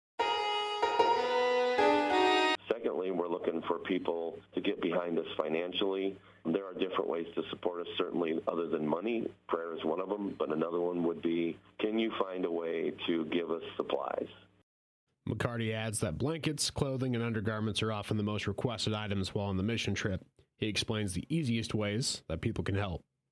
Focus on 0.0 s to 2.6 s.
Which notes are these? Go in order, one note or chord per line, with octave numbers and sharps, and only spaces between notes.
G#4 A#4
A#4
A#4
B3
D4 G#4
D#4 F#4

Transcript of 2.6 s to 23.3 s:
Secondly, we're looking for people to get behind us financially. There are different ways to support us, certainly other than money. Prayer is one of them, but another one would be, can you find a way to give us supplies? McCarty adds that blankets, clothing, and undergarments are often the most requested items while on the mission trip. He explains the easiest ways that people can help.